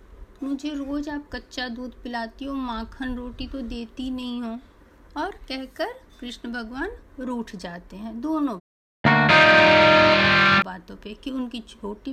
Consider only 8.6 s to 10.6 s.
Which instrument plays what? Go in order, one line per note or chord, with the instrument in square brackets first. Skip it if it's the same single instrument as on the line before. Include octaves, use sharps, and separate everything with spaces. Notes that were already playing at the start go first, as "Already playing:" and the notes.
[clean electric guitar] D2 A#3 F#4
[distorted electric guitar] G3 F4 [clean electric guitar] D#4